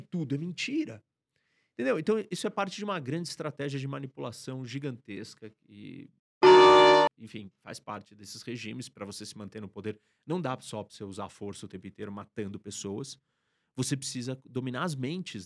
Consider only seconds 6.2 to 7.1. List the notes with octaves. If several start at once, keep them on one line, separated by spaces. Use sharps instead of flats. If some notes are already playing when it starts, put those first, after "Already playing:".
D#3 D4 F#4 D5 A5 A#5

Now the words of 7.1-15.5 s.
enfim, faz parte desses regimes para você se manter no poder. Não dá só para você usar força o tempo inteiro matando pessoas. Você precisa dominar as mentes